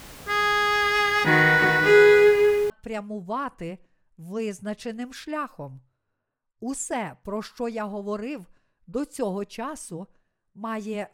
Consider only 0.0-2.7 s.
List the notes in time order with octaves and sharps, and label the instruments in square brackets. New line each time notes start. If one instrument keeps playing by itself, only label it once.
[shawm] G#4
[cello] D#3 F#4 [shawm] B4
[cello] G#4